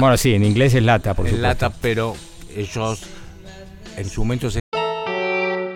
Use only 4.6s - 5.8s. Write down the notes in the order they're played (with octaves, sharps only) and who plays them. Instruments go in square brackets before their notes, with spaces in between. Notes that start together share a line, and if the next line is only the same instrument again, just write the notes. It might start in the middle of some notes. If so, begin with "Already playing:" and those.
[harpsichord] A4 E5 A#5
[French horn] F#3 [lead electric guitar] G4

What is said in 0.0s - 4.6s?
bueno, sí, en inglés es lata, por Es supuesto. lata, pero ellos en su momento se